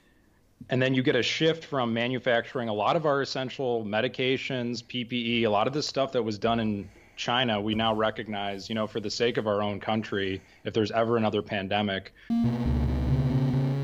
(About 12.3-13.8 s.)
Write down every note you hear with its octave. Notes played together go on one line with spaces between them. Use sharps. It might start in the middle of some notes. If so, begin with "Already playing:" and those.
Already playing: A#3
B2
C#2
B2
C#3 B3
C#3
C#3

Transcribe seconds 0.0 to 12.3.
And then you get a shift from manufacturing a lot of our essential medications, PPE, a lot of the stuff that was done in China, we now recognize, you know, for the sake of our own country, if there's ever another pandemic,